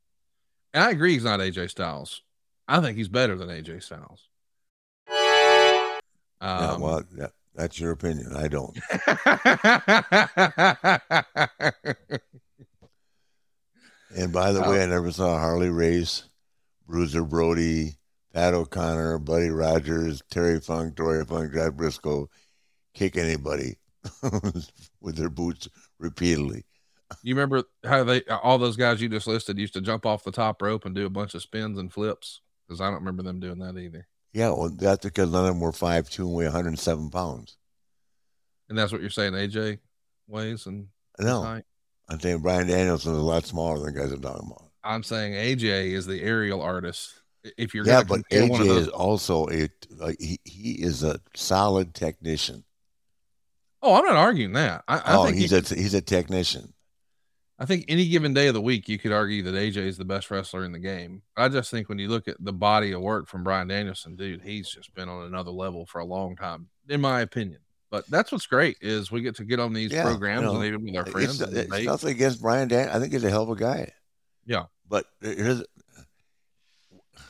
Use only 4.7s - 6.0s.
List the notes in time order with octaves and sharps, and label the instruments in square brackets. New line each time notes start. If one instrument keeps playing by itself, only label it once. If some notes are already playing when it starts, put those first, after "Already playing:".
[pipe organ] F#4 A4 D5 G#5 B5 F#6